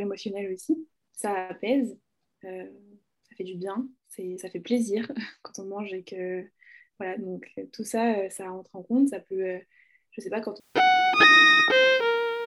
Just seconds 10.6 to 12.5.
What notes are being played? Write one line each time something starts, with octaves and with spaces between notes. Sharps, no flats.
F#5
D#6 A#6
C5
A#4